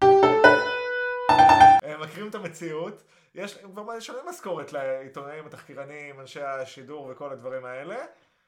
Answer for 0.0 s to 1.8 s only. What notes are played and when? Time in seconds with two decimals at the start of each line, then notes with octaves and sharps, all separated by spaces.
0.02 G4
0.23 A4
0.44 B4
1.29 A5
1.39 G5
1.49 A5
1.60 G5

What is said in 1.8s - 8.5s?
מכירים את המציאות, יש, הם כבר משלמים משכורת לעיתונאים, התחקירנים, אנשי השידור וכל הדברים האלה.